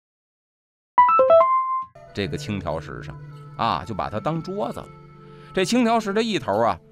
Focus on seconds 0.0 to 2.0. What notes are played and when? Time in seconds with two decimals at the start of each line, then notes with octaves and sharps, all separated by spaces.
0.98 B5
1.09 E6
1.19 C5
1.30 E5
1.41 C6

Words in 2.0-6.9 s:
这个青条石上，啊，就把它当桌子了。这青条石的一头啊，